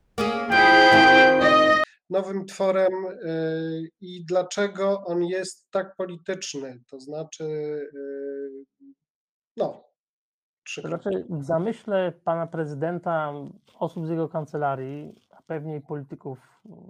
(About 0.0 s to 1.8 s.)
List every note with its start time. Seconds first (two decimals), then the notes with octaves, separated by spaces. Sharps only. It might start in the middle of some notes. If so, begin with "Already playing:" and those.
0.18 A#3 C#4 G#4
0.52 F3 E4 G#4 G5
0.92 D#3 C4 F4
1.41 D#5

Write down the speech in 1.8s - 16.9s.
nowym tworem yy, i dlaczego on jest tak polityczny? To znaczy, no. To znaczy, w zamyśle pana prezydenta, osób z jego kancelarii, a pewnie polityków